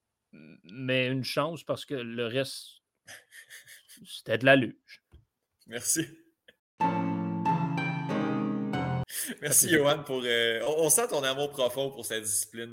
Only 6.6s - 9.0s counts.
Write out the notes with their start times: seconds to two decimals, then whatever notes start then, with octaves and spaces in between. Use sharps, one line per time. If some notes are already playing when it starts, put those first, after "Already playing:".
6.80 A2 F3 A#3 C#4 A5
7.45 C#2 C#3 E3 A5
7.78 G5
8.09 C3 D#3 G#3 C#4
8.73 F2 C3 F#5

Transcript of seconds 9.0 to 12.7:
Merci, Johan, pour. Euh, on, sent ton amour profond pour cette discipline.